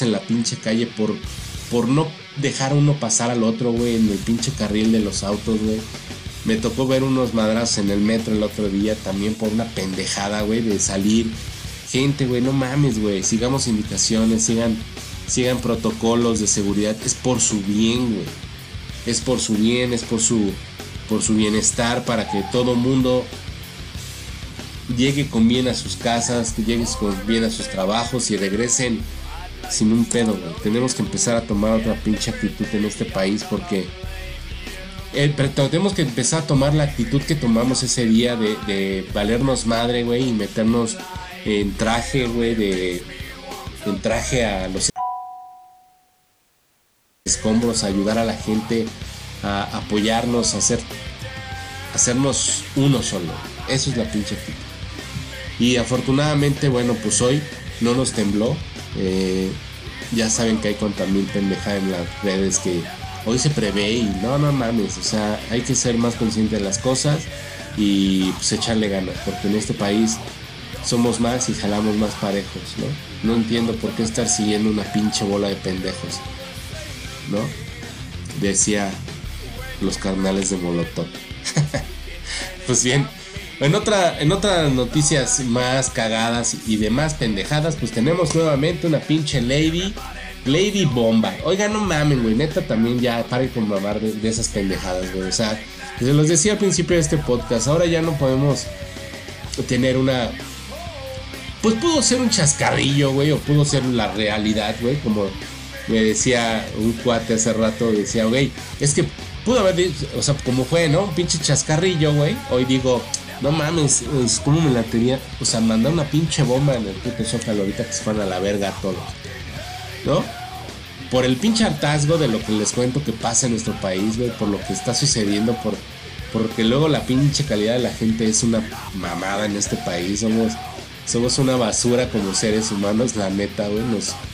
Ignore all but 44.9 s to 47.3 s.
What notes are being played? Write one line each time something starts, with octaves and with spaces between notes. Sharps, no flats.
F#5 G5 B5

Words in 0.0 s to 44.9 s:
en la pinche calle por, por no dejar uno pasar al otro, güey, en el pinche carril de los autos, güey. Me tocó ver unos madrazos en el metro el otro día también por una pendejada, güey, de salir. Gente, güey, no mames, güey. Sigamos indicaciones, sigan, sigan protocolos de seguridad. Es por su bien, güey. Es por su bien, es por su, por su bienestar, para que todo mundo llegue con bien a sus casas, que llegues con bien a sus trabajos y regresen sin un pedo, güey. Tenemos que empezar a tomar otra pinche actitud en este país porque tenemos que empezar a tomar la actitud que tomamos ese día de, valernos madre, güey, y meternos en traje, güey, de en traje a los